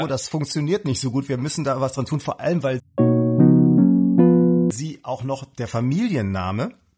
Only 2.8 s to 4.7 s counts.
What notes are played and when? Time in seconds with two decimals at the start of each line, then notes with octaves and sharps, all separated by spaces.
2.98 B2 A#3 D#4 F#4 C#5
3.38 C#3 F3 B3 D#4 F#4
3.78 F#3 A#3 C#4
4.18 F3 B3 F4 B4